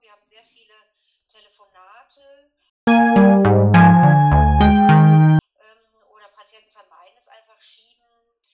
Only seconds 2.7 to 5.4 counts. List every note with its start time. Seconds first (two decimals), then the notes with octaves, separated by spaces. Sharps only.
2.87 A#3 G#5
3.16 G3
3.45 G#2
3.74 F3 G#5
4.03 D3
4.31 D2
4.60 G#3 G5
4.89 D#3